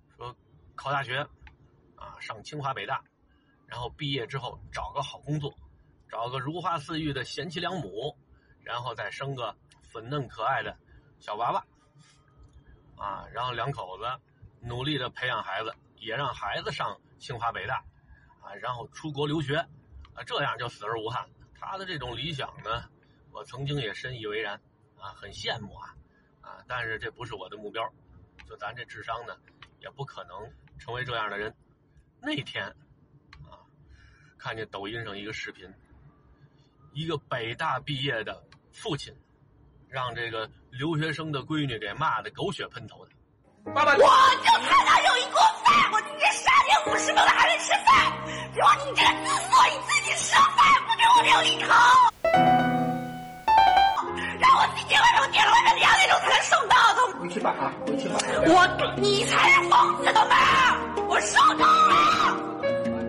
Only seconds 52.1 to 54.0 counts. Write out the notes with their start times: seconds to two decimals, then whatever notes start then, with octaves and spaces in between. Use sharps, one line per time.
52.24 E5
52.34 C3 E3 B3 F#5
52.47 F#5
52.59 F#5
53.48 A5
53.58 G5
53.67 F#5
53.77 G5